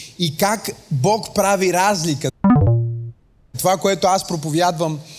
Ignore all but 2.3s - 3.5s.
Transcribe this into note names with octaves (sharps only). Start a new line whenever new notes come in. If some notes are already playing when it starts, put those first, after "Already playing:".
G3
B3
D3
G2
A#2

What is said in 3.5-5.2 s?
Това, което аз проповядвам